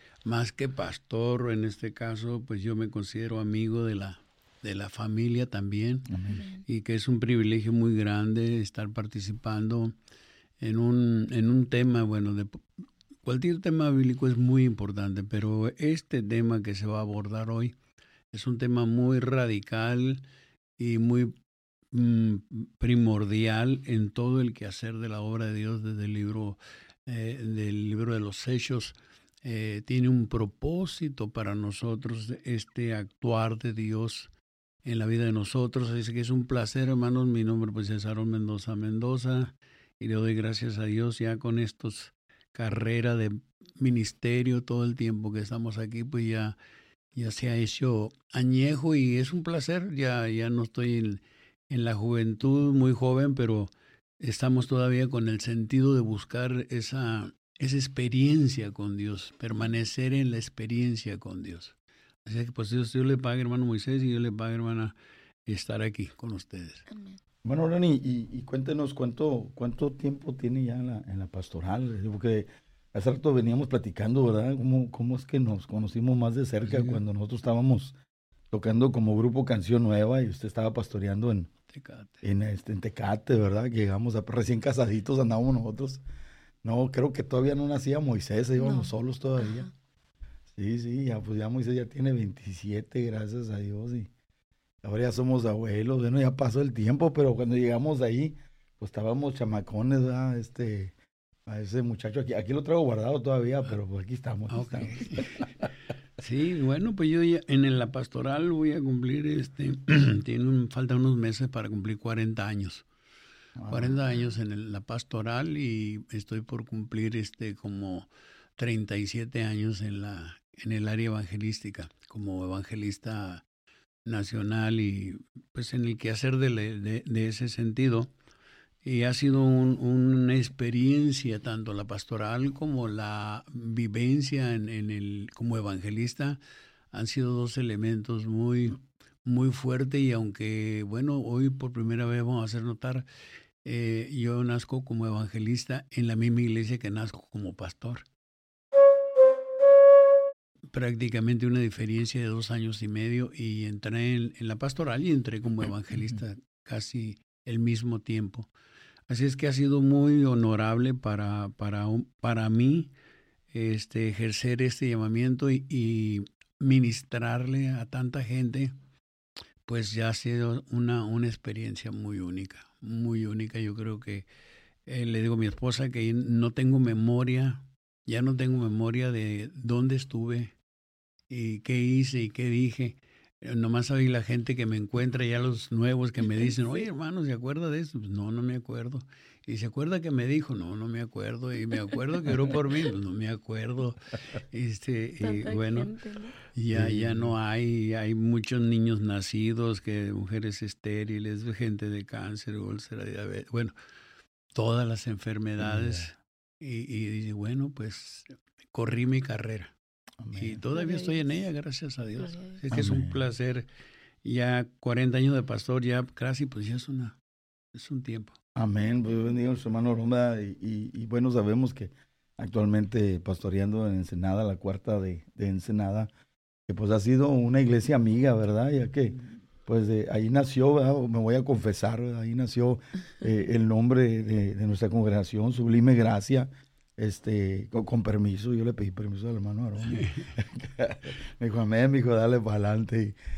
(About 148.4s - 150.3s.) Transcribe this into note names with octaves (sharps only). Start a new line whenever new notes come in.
C#5
C5
C#5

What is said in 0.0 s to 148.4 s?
más que pastor en este caso, pues yo me considero amigo de la de la familia también Amén. y que es un privilegio muy grande estar participando en un en un tema, bueno, de cualquier tema bíblico es muy importante, pero este tema que se va a abordar hoy es un tema muy radical y muy mm, primordial en todo el quehacer de la obra de Dios desde el libro, eh, del libro de los Hechos. Eh, tiene un propósito para nosotros este actuar de Dios en la vida de nosotros. Así que es un placer, hermanos. Mi nombre pues, es Aaron Mendoza Mendoza y le doy gracias a Dios ya con estos carrera de ministerio todo el tiempo que estamos aquí, pues ya ya se ha hecho añejo y es un placer. Ya, ya no estoy en, en, la juventud muy joven, pero estamos todavía con el sentido de buscar esa, es experiencia con Dios, permanecer en la experiencia con Dios. Así que pues Dios, le pague, hermano Moisés, y yo le pague, hermana, estar aquí con ustedes. Bueno, Rani, y, cuéntenos cuánto, cuánto tiempo tiene ya en la, en la pastoral, porque hace rato veníamos platicando, ¿verdad? ¿Cómo, cómo es que nos conocimos más de cerca cuando nosotros estábamos tocando como grupo Canción Nueva y usted estaba pastoreando en Tecate, en, este, en Tecate ¿verdad? Llegamos a, recién casaditos, andábamos nosotros. No, creo que todavía no nacía Moisés, íbamos solos todavía. Sí, sí, ya, pues ya Moisés ya tiene 27, gracias a Dios, y ahora ya somos abuelos, bueno, ya pasó el tiempo, pero cuando llegamos ahí, pues estábamos chamacones, ¿verdad? Este, a ese muchacho aquí, aquí lo traigo guardado todavía, pero pues aquí estamos. sí, bueno, pues yo ya en la pastoral voy a cumplir, este, tiene falta unos meses para cumplir 40 años. 40 ah. años en la pastoral y estoy por cumplir este como 37 años en la en el área evangelística como evangelista nacional y pues en el quehacer de, de, ese sentido y ha sido una experiencia tanto la pastoral como la vivencia en, en, el como evangelista han sido dos elementos muy muy fuertes y aunque bueno hoy por primera vez vamos a hacer notar eh, yo nazco como evangelista en la misma iglesia que nazco como pastor.